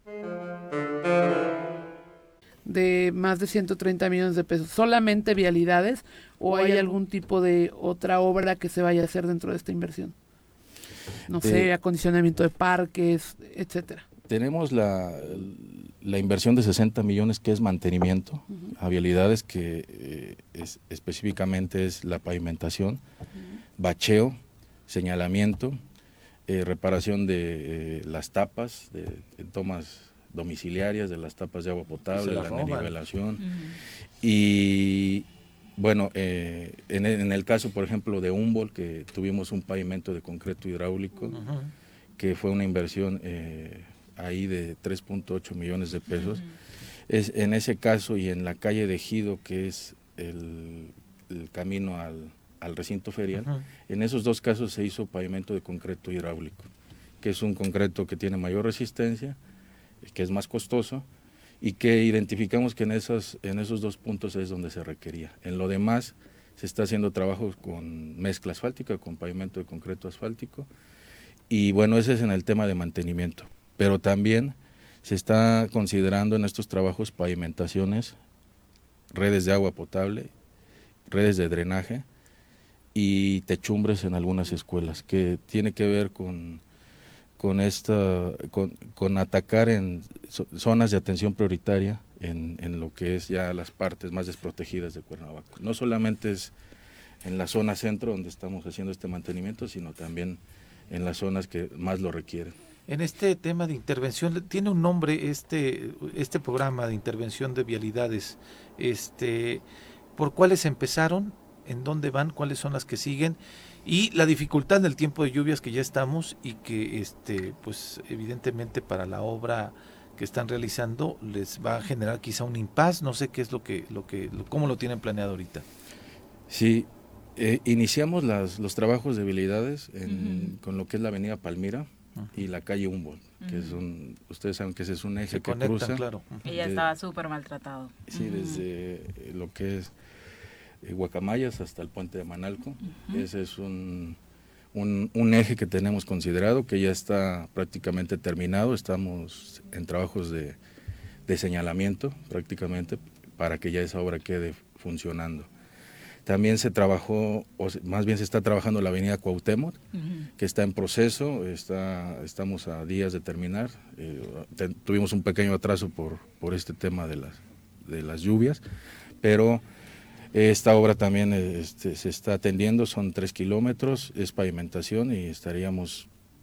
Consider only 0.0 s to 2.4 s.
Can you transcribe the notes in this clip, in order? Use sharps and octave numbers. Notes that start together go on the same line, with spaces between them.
G#3
F3
F3
D3
F3
D3
E3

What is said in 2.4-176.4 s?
de más de 130 millones de pesos? ¿Solamente vialidades o hay algún tipo de otra obra que se vaya a hacer dentro de esta inversión? No sé, acondicionamiento de parques, etcétera. Tenemos la, la, inversión de 60 millones que es mantenimiento a vialidades que eh, es, específicamente es la pavimentación, bacheo, señalamiento, eh, reparación de eh, las tapas, de, tomas domiciliarias de las tapas de agua potable, la, nivelación y bueno, eh, en, el caso, por ejemplo, de Humboldt, que tuvimos un pavimento de concreto hidráulico, que fue una inversión eh, ahí de 3.8 millones de pesos. es, en ese caso y en la calle de Gido, que es el, camino al, recinto ferial, en esos dos casos se hizo pavimento de concreto hidráulico, que es un concreto que tiene mayor resistencia, que es más costoso y que identificamos que en esos, en esos dos puntos es donde se requería. En lo demás se está haciendo trabajo con mezcla asfáltica, con pavimento de concreto asfáltico y bueno, ese es en el tema de mantenimiento. Pero también se está considerando en estos trabajos pavimentaciones, redes de agua potable, redes de drenaje y techumbres en algunas escuelas, que tiene que ver con con esta con, atacar en zonas de atención prioritaria en, en, lo que es ya las partes más desprotegidas de Cuernavaca. No solamente es en la zona centro donde estamos haciendo este mantenimiento, sino también en las zonas que más lo requieren. En este tema de intervención, tiene un nombre este, este programa de intervención de vialidades. Este, ¿Por cuáles empezaron? ¿En dónde van? ¿Cuáles son las que siguen? Y la dificultad del tiempo de lluvias que ya estamos y que, este, pues, evidentemente para la obra que están realizando les va a generar quizá un impas. No sé qué es lo que, lo que, cómo lo tienen planeado ahorita. Sí, eh, iniciamos las, los trabajos de habilidades en, con lo que es la avenida Palmira y la calle Humboldt, que son, ustedes saben que ese es un eje que cruza. Claro. Y ya estaba súper maltratado. Sí, desde lo que es Guacamayas hasta el puente de Manalco. Ese es un, un, un, eje que tenemos considerado, que ya está prácticamente terminado. Estamos en trabajos de, de señalamiento prácticamente para que ya esa obra quede funcionando. También se trabajó, o más bien se está trabajando la avenida Cuauhtémoc, que está en proceso, está, estamos a días de terminar. Eh, tuvimos un pequeño atraso por, por este tema de las, de las lluvias, pero esta obra también este, se está atendiendo, son tres kilómetros, es pavimentación y estaríamos